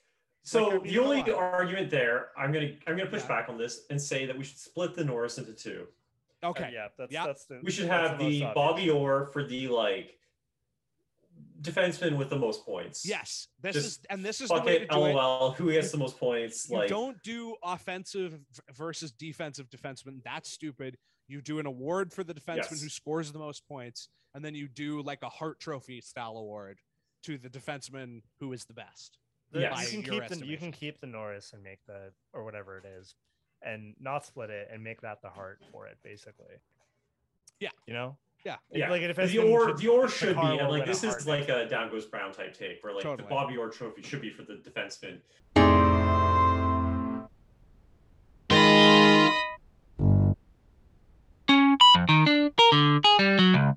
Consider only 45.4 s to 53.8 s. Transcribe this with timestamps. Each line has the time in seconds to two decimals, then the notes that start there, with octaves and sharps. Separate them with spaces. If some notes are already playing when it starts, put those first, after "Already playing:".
45.56 F2 A2 C3 D#4 G#4 C5 D5 C6
48.51 D#3 G#3 F4 D#5 B5
50.00 G1
51.49 C#4
51.81 B5
51.95 F2
52.09 D#3
52.26 D4
52.59 A#4
52.72 D3
53.04 G#4
53.19 G3
53.39 F#3
53.54 C#2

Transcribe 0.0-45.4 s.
So Like, I mean, the only on. argument there, I'm gonna I'm gonna push Yeah. back on this and say that we should split the Norris into two. Uh, Okay, yeah, that's Yeah. that's the We should have most the. Bobby Orr for the like defenseman with the most points. yes, this Just is and this is the Fuck way it, to do it. LOL. Who gets the most points? You like don't do offensive versus defensive defenseman. That's stupid. You do an award for the defenseman Yes. who scores the most points, and then you do like a Hart Trophy style award to the defenseman who is the best. The- Yes. you can keep the you can keep the Norris and make the or whatever it is, and not split it and make that the Hart for it, basically. Yeah. you know. Yeah. Yeah, like if the Orr, the Orr should be, and like this is Hart. like a down goes Brown type take, where like Totally. the Bobby Orr trophy should be for the defenseman